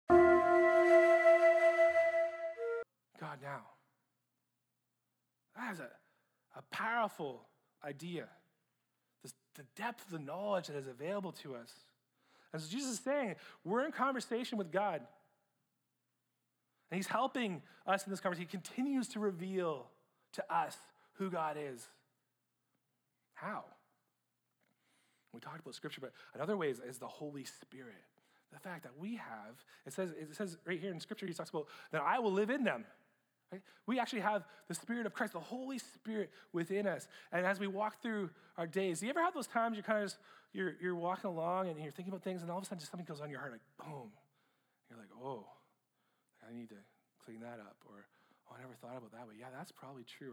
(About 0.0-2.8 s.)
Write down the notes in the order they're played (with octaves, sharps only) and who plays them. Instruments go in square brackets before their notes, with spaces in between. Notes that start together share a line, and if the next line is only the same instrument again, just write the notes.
[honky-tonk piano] F4 [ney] E5
[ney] A#4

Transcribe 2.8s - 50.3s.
God now? That is a, a powerful idea. This, the depth of the knowledge that is available to us. And so Jesus is saying, we're in conversation with God. And he's helping us in this conversation. He continues to reveal to us who God is. How? We talked about scripture, but another way is, is the Holy Spirit. The fact that we have, it says, it says right here in scripture, he talks about that I will live in them. Right? We actually have the Spirit of Christ, the Holy Spirit within us. And as we walk through our days, do you ever have those times you're kind of just, you're, you're walking along and you're thinking about things, and all of a sudden just something goes on your heart, like boom. You're like, oh, I need to clean that up. Or oh, I never thought about that, but yeah, that's probably true.